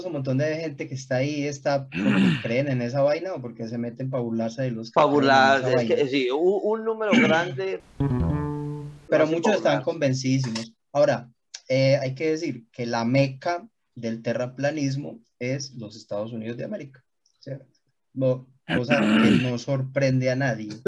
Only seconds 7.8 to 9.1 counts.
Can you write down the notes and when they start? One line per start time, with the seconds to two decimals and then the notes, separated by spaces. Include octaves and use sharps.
8.00 C#3
8.10 B2
8.20 E2
8.30 D3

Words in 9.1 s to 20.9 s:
pero muchos están convencidísimos. Ahora, eh, hay que decir que la meca del terraplanismo es los Estados Unidos de América. ¿cierto? No, cosa que no sorprende a nadie.